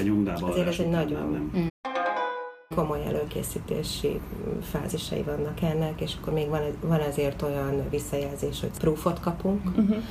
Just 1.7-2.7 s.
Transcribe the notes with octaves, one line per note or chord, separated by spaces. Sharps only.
C4
F3
G#3
B4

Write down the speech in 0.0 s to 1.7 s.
nyomdában. Azért ez egy nagyon nem. Mm.